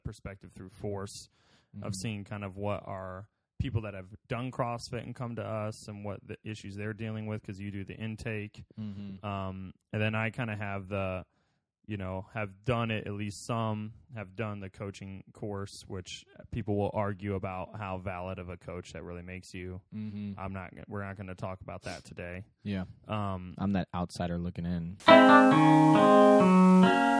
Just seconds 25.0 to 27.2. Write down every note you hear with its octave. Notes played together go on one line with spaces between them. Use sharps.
G#3 C4 E4
D4
D#3 C#4
G#3 C4
F#3
A#3 C#4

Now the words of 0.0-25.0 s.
perspective through force of Mhm. seeing kind of what are people that have done CrossFit and come to us and what the issues they're dealing with because you do the intake Mhm. um, and then I kind of have the, you know, have done it at least some have done the coaching course, which people will argue about how valid of a coach that really makes you. Mhm. I'm not. We're not going to talk about that today. Yeah, Um, I'm that outsider looking in.